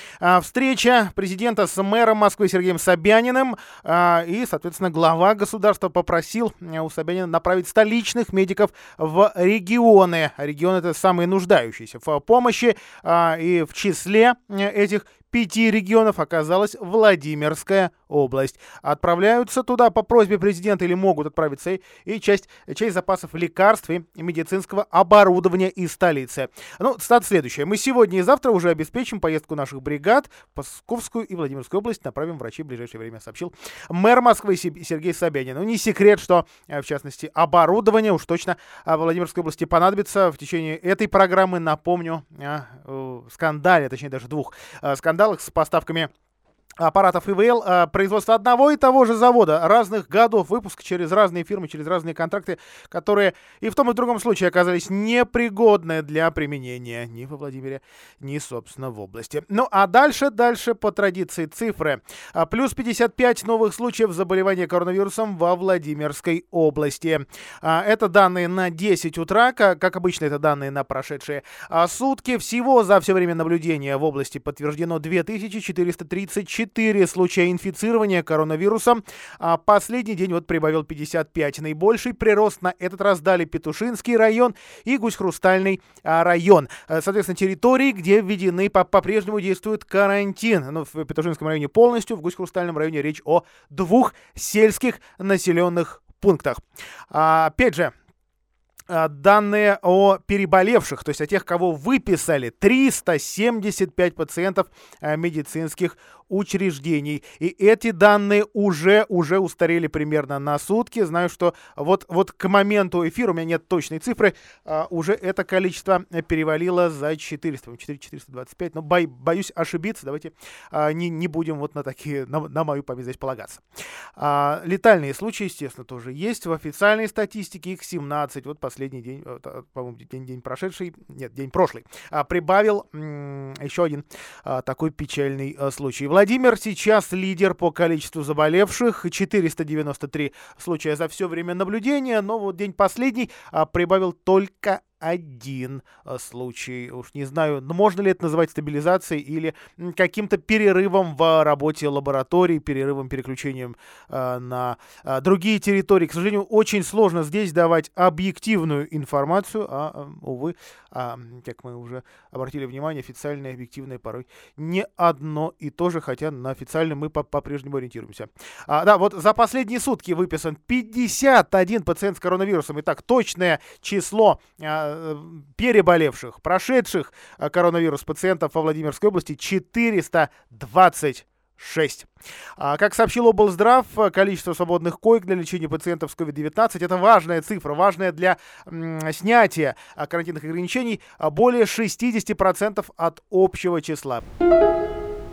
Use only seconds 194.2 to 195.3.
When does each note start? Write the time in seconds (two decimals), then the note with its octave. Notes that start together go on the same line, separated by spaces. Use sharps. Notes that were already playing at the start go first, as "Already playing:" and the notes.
194.40 F4
194.51 E5
194.61 G#4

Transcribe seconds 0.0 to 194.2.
а, встреча президента с мэром Москвы Сергеем Собяниным. И, соответственно, глава государства попросил э, у Собянина направить столичных медиков в регионы. Регионы— это самые нуждающиеся в помощи. И в числе этих пяти регионов оказалась Владимирская область. Отправляются туда по просьбе президента или могут отправиться и, часть, часть запасов лекарств и медицинского оборудования из столицы. Ну, стат следующая. Мы сегодня и завтра уже обеспечим поездку наших бригад в Московскую и Владимирскую область. Направим врачи в ближайшее время, сообщил мэр Москвы Сергей Собянин. Ну, не секрет, что, э, в частности, оборудование уж точно э, в Владимирской области понадобится в течение этой программы. Напомню, э, скандале, точнее даже двух скандалов скандалах с поставками аппаратов ИВЛ э, производство одного и того же завода, разных годов выпуска через разные фирмы, через разные контракты, которые и в том и в другом случае оказались непригодны для применения ни во Владимире, ни, собственно, в области. Ну а дальше, дальше по традиции цифры. А, плюс 55 новых случаев заболевания коронавирусом во Владимирской области. А, это данные на 10 утра, как, обычно, это данные на прошедшие а, сутки. Всего за все время наблюдения в области подтверждено 2434 4 случая инфицирования коронавирусом. А последний день вот прибавил 55. Наибольший прирост на этот раз дали Петушинский район и Гусь-Хрустальный а, район. Э, соответственно, территории, где введены по-прежнему действует карантин. Ну, в Петушинском районе полностью, в Гусь-Хрустальном районе речь о двух сельских населенных пунктах. А, опять же, данные о переболевших, то есть о тех, кого выписали, 375 пациентов а, медицинских учреждений. И эти данные уже, уже устарели примерно на сутки. Знаю, что вот, вот к моменту эфира, у меня нет точной цифры, а, уже это количество перевалило за 400, 425. Но бо, боюсь ошибиться, давайте не, не будем вот на такие, на, на мою память здесь полагаться. А, летальные случаи, естественно, тоже есть. В официальной статистике их 17. Вот последний день, по-моему, день, день прошедший, нет, день прошлый, а, прибавил еще один а, такой печальный а, случай. Владимир сейчас лидер по количеству заболевших. 493 случая за все время наблюдения. Но вот день последний а, прибавил только один э, случай. Уж не знаю, можно ли это называть стабилизацией или каким-то перерывом в работе лаборатории, перерывом, переключением э, на э, другие территории. К сожалению, очень сложно здесь давать объективную информацию, а, увы, а, как мы уже обратили внимание, официальное, объективное порой не одно и то же, хотя на официальном мы по-прежнему ориентируемся. А, да, вот за последние сутки выписан 51 пациент с коронавирусом. Итак, точное число Э, переболевших, прошедших э, коронавирус пациентов во Владимирской области 420 6. А, как сообщил облздрав, количество свободных коек для лечения пациентов с COVID-19 это важная цифра, важная для снятия карантинных ограничений а, более 60% от общего числа.